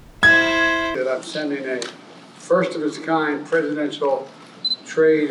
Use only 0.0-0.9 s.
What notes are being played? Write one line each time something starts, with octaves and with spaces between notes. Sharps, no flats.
E4 C5 G#6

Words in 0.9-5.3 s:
that I'm sending a first of its kind presidential trade